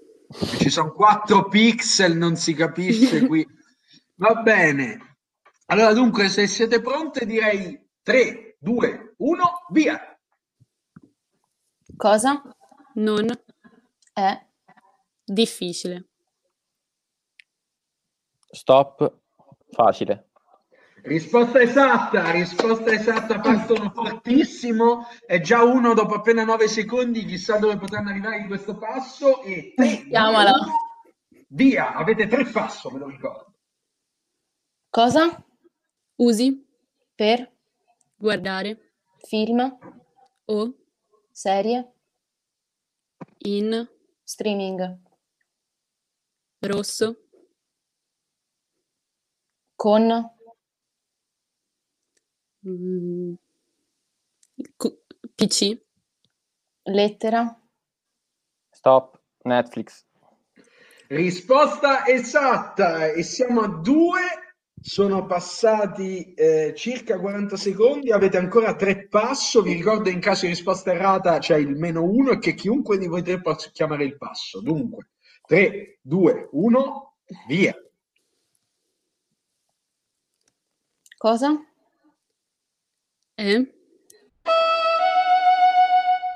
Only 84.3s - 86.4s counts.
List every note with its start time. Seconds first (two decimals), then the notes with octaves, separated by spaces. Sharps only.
84.46 E5
85.01 F#5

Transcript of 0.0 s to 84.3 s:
Ci sono quattro pixel, non si capisce qui. Va bene. Allora, dunque, se siete pronte, direi 3, 2, 1, via. Cosa? Non è difficile. Stop. Facile. Risposta esatta, risposta esatta, partono fortissimo, è già uno dopo appena 9 secondi, chissà dove potranno arrivare in questo passo e 3, Chiamala. via, avete tre passo, me lo ricordo. Cosa? Usi. Per? Guardare. Film? O. Serie? In. Streaming? Rosso. Con? Mm, PC lettera? Stop. Netflix. Risposta esatta. E siamo a due sono passati eh, circa 40 secondi, avete ancora tre passo. Vi ricordo in caso di risposta errata c'è il meno uno e che chiunque di voi tre può chiamare il passo. Dunque, 3, 2, 1, via. Cosa? È